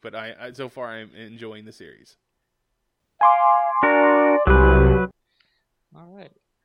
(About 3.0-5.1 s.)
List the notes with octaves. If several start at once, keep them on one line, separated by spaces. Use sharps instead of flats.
F5 G#5 C6 D6
D4 F#4 A#4 D5
C2 F#3 G4 B4